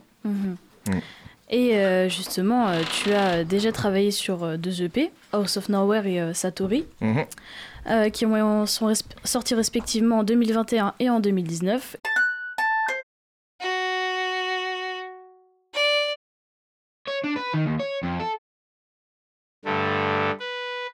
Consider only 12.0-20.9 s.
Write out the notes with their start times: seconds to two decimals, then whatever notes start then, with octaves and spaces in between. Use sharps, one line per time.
12.05 A5
12.16 F#6
12.58 A5
12.88 C5
13.60 F#4
15.74 D5
17.08 C#5
17.24 D4
17.37 B4
17.54 D#3
17.66 D#2
17.80 C#5
18.03 F2
18.20 A4
19.65 G2 D3 A3
20.40 B4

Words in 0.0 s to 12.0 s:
Mhm. Mm. Et euh, justement, euh, tu as déjà travaillé sur euh, deux EP, House of Nowhere et Satori, Mhm. qui ont, sont res- sortis respectivement en 2021 et en 2019.